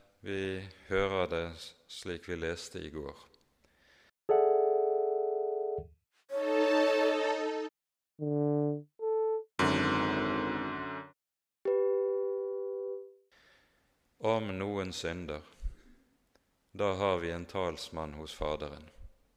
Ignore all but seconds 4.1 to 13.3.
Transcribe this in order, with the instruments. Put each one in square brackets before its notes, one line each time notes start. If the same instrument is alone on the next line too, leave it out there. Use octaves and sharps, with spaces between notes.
[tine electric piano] G#4 A4 D5 E5 F#5
[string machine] D#4 A4 A5 [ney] C#5
[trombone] D3
A4
[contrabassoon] G#1 [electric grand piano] F#2 D3
[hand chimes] G4 B4